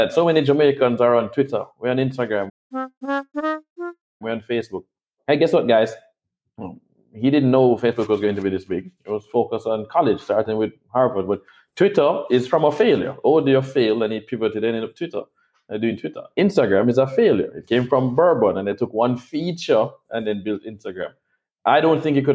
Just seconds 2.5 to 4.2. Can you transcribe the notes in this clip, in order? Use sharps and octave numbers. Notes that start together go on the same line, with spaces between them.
C4
C4
C#4
D4
D#4
F4